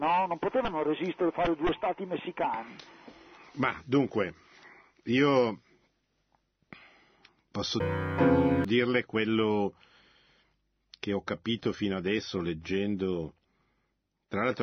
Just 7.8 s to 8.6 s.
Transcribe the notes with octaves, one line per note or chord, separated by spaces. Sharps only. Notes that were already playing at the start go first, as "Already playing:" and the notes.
Already playing: F#2 D#3 B4
F2 C#3 F3 B4